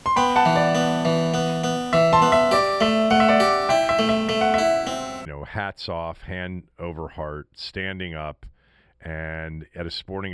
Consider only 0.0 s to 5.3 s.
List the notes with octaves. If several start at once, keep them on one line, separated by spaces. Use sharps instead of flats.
C6
B3 G5 B5
F#5 A5
E3
D5
B3
E3
B3
B3
E3 E5
A5 C6
B3
E5
G4 D5
A3 E5
A3 F#5
E5
D5 F#5
G4
E4 E5 G5
E5
A3
E5
A3 E5
F#5
E4 E5
C4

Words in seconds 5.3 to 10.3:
know, hats off, hand over heart, standing up, and at a sporting